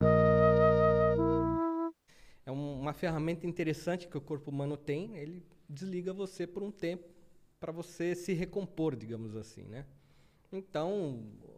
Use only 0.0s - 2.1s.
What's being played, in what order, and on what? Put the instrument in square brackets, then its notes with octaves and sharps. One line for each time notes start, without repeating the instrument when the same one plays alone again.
[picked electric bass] A#1 [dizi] A#4 [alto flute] D#5
[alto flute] E4